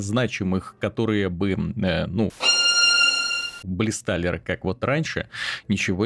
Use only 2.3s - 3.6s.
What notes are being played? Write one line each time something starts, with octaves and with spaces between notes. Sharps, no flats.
F6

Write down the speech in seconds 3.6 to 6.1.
блистали, как вот раньше, ничего